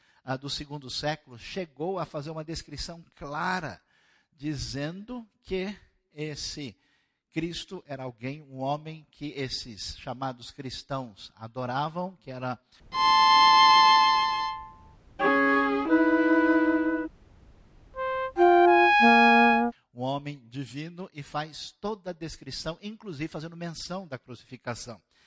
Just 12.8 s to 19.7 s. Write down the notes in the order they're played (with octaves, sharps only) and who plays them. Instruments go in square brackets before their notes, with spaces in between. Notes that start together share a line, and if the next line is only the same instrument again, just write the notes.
[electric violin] A5 C6
[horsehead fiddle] C#4 G#4 [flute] C#5
[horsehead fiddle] D#4 E4 [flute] B4
[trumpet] C5
[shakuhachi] F4 [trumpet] G5
[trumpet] G#5
[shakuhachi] A#3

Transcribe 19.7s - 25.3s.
um homem divino e faz toda a descrição, inclusive fazendo menção da crucificação.